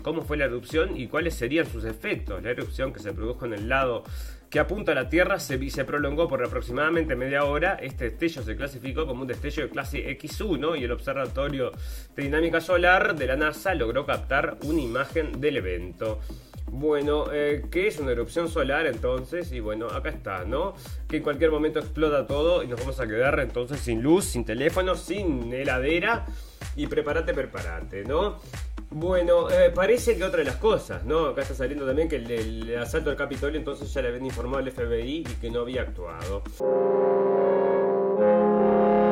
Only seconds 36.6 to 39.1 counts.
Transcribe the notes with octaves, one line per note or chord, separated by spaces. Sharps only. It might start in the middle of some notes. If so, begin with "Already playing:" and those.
Already playing: F2 C#3 G3 G#4 C5
A#4 C#5
C#3 F3 G#3 G#4 C5
G4 A#4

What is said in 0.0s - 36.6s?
¿Cómo fue la erupción y cuáles serían sus efectos? La erupción que se produjo en el lado que apunta a la Tierra se, se, prolongó por aproximadamente media hora. Este destello se clasificó como un destello de clase X1 y el Observatorio de Dinámica Solar de la NASA logró captar una imagen del evento. Bueno, eh, ¿qué es una erupción solar entonces? Y bueno, acá está, ¿no? Que en cualquier momento explota todo y nos vamos a quedar entonces sin luz, sin teléfono, sin heladera. Y prepárate, prepárate, ¿no? Bueno, eh, parece que otra de las cosas, ¿no? Acá está saliendo también que el, asalto al Capitolio entonces ya le habían informado al FBI y que no había actuado.